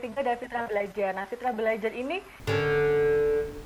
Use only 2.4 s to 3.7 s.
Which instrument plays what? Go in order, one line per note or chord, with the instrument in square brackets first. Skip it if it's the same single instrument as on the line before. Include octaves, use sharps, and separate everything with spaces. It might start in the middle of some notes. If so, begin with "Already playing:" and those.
[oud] D3 C#4 A#4